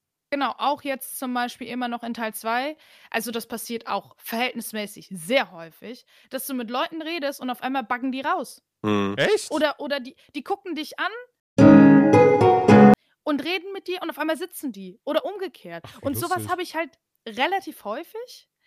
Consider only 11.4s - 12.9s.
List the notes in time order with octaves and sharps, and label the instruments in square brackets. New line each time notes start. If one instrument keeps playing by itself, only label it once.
[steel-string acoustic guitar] D#3 G#3 C#4
G#4 B4
F#4 A#4
C#3 G#3 B3 G#4 B4